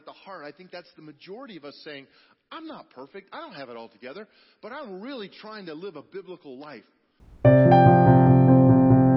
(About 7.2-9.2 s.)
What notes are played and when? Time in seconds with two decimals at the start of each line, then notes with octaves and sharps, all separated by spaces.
7.44 C3 D5
7.65 F3
7.71 G5
7.86 F3
8.06 C3
8.27 C3
8.48 C4
8.69 C3
8.90 C3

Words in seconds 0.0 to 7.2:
the heart. I think that's the majority of us saying, I'm not perfect. I don't have it all together, but I'm really trying to live a biblical life.